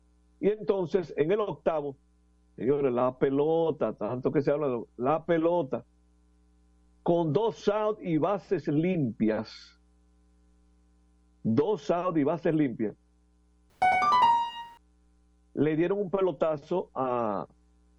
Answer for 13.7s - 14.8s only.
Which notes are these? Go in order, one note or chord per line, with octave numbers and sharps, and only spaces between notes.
F#5
F#5
D6
B5
A#5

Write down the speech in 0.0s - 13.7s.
Y entonces, en el octavo, señores, la pelota, tanto que se habla de la pelota, con dos outs y bases limpias, dos outs y bases limpias,